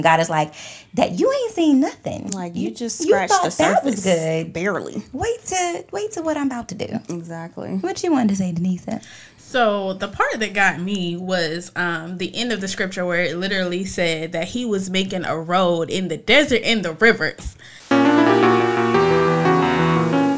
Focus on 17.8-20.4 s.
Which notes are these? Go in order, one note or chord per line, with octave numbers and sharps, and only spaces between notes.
A#2 C#4
A#2 D4
E4
A#2 G4
A#2 F#4
A#2
A#2
E2 G4
E3
E2
C#3 F#4
E2
E3
A#2
A#2 C#4